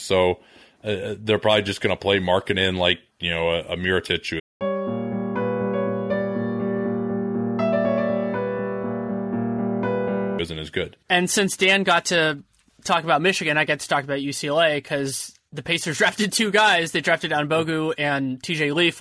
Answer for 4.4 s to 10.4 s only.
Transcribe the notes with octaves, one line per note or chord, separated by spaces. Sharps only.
G3 C#5
A#2
G3
A#2 B4
G3
C#5
A#2
G3 D5
A#2
G3
A#2
G3
A#2
G3 E5
D5
A#2 C#5
D5
G3
A#2 B4
G3
A#2
G3
A#2
G3
A#2 B4
G3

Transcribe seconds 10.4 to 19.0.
isn't as good. And since Dan got to talk about Michigan, I get to talk about UCLA because the Pacers drafted two guys. They drafted Anigbogu and TJ Leaf.